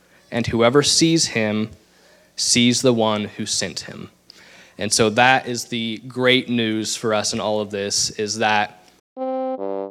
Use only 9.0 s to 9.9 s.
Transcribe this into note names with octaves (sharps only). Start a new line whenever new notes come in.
C4
G2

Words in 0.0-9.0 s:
And whoever sees him sees the one who sent him. And so that is the great news for us in all of this is that